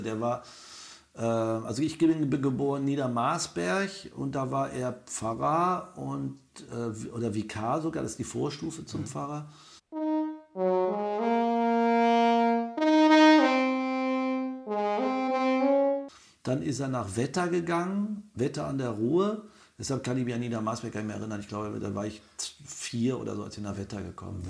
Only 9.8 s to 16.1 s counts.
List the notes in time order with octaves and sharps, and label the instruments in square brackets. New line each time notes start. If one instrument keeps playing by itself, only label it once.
[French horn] D#4
F#3
G#3
A#3
D#4
D#4
C4
G#3
C4
C4
C#4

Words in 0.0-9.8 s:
Er war, äh, also ich bin geboren in Niedermarsberg und da war er Pfarrer und äh, oder Vikar sogar, das ist die Vorstufe zum mhm. Pfarrer.